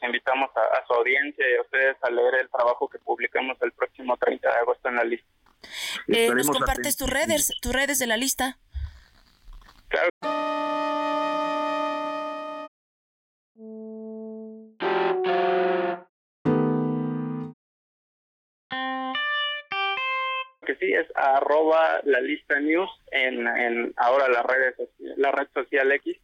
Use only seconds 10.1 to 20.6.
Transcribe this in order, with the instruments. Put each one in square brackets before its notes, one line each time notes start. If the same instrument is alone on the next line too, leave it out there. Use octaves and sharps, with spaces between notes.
[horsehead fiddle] D4 D#5
[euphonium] A3
[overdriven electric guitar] F3 G4 [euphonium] F#4
[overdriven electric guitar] F#3 F4
[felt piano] D#3 A3 B3 G4
[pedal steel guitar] C4
D5
G4
C5